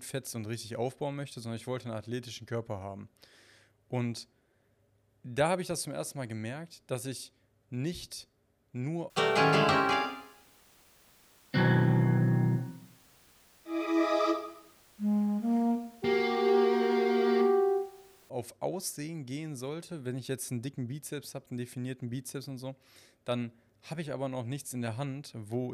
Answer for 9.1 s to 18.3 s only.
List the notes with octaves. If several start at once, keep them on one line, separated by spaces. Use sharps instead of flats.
B2 G3 A3 A#4
A2 D#3 F#3 C#4 F4 G#4
D3 G#3 A3 E4 F5
C4 C#4 G4 A#4 E5
G#4 D5 F5
B2 D#3 E3 F#3 C4
E4 G#4 D#5 E5 D6 D#6
G#3
A#3
A#3 F#4 G4